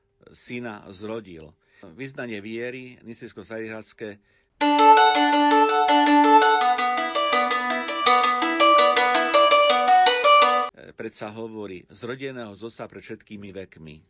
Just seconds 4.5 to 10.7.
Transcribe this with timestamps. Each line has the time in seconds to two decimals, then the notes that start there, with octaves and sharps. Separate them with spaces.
4.61 D4
4.79 A4
4.97 F#5
5.15 D4
5.33 D4
5.51 A4
5.69 F#5
5.88 D4
6.06 D4
6.24 A4
6.42 F#5
6.61 B3
6.78 B3
6.97 E4
7.15 D5
7.33 B3
7.51 B3
7.70 E4
7.88 D5
8.06 B3
8.23 B3
8.42 E4
8.60 D5
8.78 B3
8.97 B3
9.15 E4
9.34 D5
9.51 D5
9.70 B3
9.88 F#4
10.06 B4
10.24 D5
10.42 B3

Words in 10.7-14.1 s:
predsa hovorí zrodeného zosa pred všetkými vekmi.